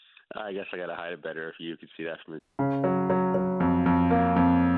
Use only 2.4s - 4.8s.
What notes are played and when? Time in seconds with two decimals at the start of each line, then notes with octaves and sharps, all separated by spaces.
2.59 C#3
2.84 F#3
3.10 F#3
3.34 F#3
3.60 F2
3.86 F2
4.11 A#3
4.36 F2